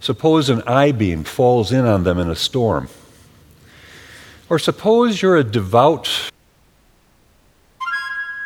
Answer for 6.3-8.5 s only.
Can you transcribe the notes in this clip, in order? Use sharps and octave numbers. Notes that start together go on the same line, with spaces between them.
C6
F6
G#6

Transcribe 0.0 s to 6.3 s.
Suppose an I beam falls in on them in a storm. Or suppose you're a devout,